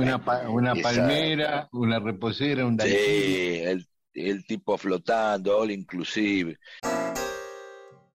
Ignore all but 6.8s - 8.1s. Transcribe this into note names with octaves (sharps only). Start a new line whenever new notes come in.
B2 F3 A#3 C#4 D4 E4
G4 A#4 C5 C#5 D#5 A#5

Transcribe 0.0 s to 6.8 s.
Una, pa- una Esa- palmera, una reposera, un Sí, el, el tipo flotando, all inclusive,